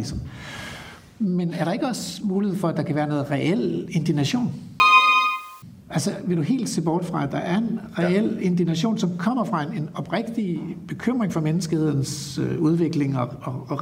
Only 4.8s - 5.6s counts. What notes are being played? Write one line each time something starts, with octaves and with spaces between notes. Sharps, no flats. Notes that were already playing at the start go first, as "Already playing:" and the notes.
Already playing: C6 D#6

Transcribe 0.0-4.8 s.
Ligesom. Men er der ikke også mulighed for, at der kan være noget reel indignation?